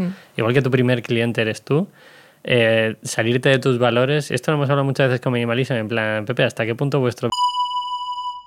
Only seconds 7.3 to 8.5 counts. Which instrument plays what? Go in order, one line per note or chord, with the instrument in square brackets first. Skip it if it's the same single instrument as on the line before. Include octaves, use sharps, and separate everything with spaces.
[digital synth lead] B5